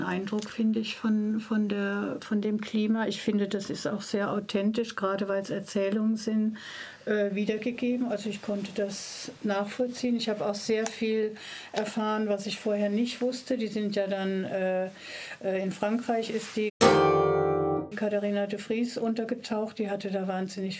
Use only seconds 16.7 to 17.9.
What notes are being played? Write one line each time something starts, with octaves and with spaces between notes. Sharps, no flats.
F2 D3 D#3 G4 D5